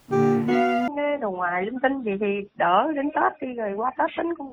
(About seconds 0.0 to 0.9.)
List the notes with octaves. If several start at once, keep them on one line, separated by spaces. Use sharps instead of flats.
A#2 D3 G4
B3 F#4 F5